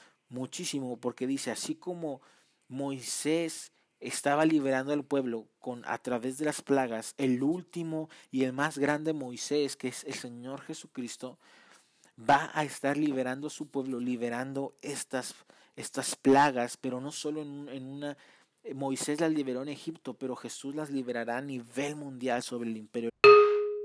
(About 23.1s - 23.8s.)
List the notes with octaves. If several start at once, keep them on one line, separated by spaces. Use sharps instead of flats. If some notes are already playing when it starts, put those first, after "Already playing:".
G#4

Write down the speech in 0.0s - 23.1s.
muchísimo porque dice, así como Moisés estaba liberando al pueblo con a través de las plagas, el último y el más grande Moisés, que es el Señor Jesucristo, va a estar liberando a su pueblo, liberando estas, estas plagas, pero no solo en, en una... Moisés las liberó en Egipto, pero Jesús las liberará a nivel mundial sobre el imperio